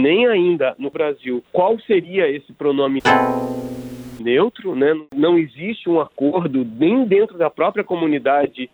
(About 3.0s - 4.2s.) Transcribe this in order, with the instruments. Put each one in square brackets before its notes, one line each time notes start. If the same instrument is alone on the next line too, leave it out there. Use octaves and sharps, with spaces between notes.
[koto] B2 C4 E4 G#4 A4 B4